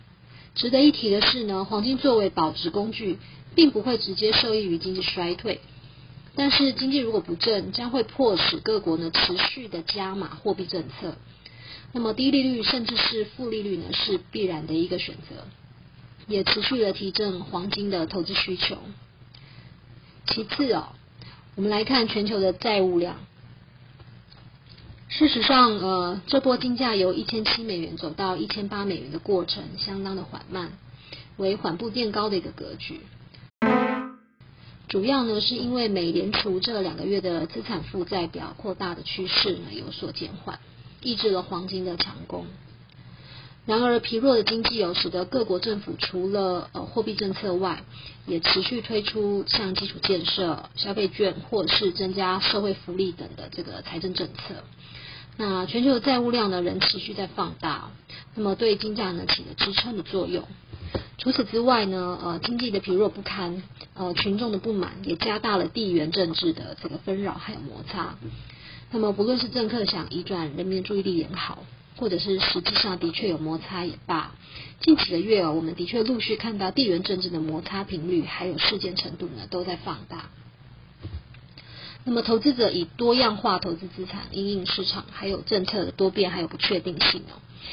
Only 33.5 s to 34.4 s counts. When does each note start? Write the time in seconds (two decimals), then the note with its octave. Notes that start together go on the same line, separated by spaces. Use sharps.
33.62 A3
33.66 C4
33.70 B3